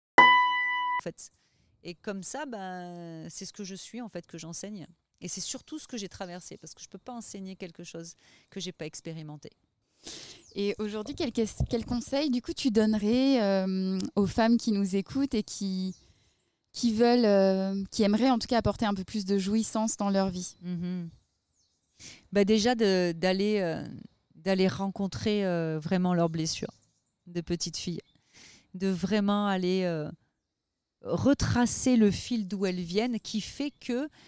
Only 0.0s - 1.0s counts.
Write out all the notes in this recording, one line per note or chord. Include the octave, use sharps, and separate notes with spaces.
B5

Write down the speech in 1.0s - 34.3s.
fait. Et comme ça, ben, c'est ce que je suis en fait que j'enseigne. Et c'est surtout ce que j'ai traversé, parce que je ne peux pas enseigner quelque chose que j'ai pas expérimenté. Et aujourd'hui, quel, quel, conseil du coup tu donnerais euh, aux femmes qui nous écoutent et qui, qui veulent, euh, qui aimeraient en tout cas apporter un peu plus de jouissance dans leur vie mhm. bah Déjà d'aller euh, d'aller rencontrer euh, vraiment leurs blessures de petites filles, de vraiment aller retracer le fil d'où elles viennent qui fait que